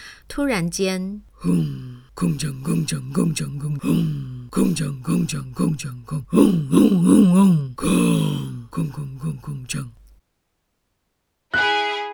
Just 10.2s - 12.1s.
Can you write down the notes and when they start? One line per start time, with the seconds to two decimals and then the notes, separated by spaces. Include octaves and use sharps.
11.54 E4 G#4 F#6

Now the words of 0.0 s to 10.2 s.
突然间，轰，空降，空降，空降，空轰。空降，空降，空降，空，轰轰轰轰，空空空空空降。